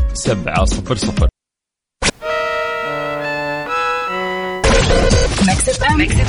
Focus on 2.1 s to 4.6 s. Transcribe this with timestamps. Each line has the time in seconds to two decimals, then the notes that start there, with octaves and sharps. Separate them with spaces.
2.23 A#4 D#5 E5
2.84 D3
3.21 A5
3.69 B4 G#5 E6
4.10 F#3 B5